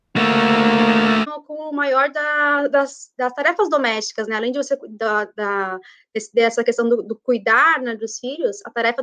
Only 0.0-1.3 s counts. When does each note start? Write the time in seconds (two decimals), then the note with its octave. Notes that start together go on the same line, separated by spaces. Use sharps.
0.16 A3 A#3 F#4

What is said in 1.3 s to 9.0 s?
um acúmulo maior da, das, das, tarefas domésticas, né? Além de você da, da desse, dessa questão do, do cuidar né, dos filhos, a tarefa